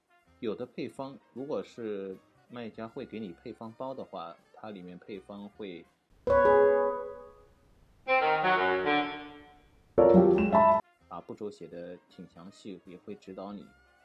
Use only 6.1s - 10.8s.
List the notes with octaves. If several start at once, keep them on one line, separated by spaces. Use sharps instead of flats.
B4 C#5
G#4
C4
D#3
F#3
F#2
D3
C4 F4 A4 A#4 C#5 D5
F#3 F4 G4
G#3 E7
E5 A5 B5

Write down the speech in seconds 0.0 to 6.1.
有的配方，如果是卖家会给你配方包的话，它里面配方会